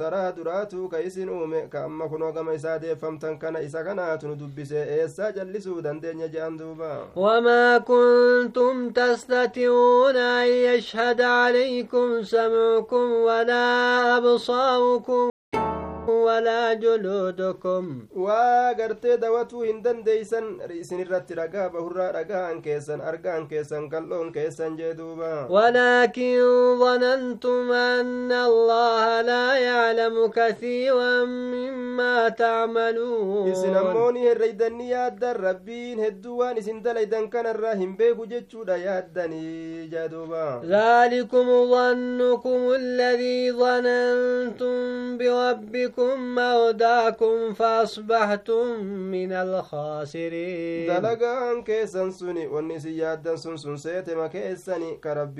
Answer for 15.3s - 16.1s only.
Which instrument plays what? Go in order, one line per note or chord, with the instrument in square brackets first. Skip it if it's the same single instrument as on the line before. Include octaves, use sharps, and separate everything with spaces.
[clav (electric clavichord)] D#2 D#3 F#3 A3 D#4 [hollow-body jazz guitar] A4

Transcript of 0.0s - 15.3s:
taraa duraatu ka isin uume ka amma kunoo gama isaa deeffamtan kana isa kanaatu nu dubbise eessaa jallisuu dandeenya je'an duuba وما كنتم تستطيعون أن يشهد عليكم سمعكم ولا أبصاركم